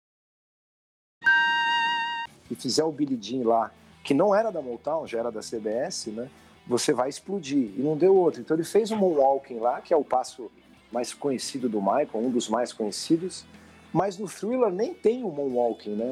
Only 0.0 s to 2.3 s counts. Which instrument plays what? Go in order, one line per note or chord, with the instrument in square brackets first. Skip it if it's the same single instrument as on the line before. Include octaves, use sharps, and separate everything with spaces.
[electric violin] A#5 [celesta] G6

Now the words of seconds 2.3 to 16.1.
e fizer o Billy Jean lá, que não era da Motown, já era da CBS, né, você vai explodir. E não deu outro. Então ele fez um Moonwalking lá, que é o passo mais conhecido do Michael, um dos mais conhecidos, mas no thriller nem tem o moonwalking, né?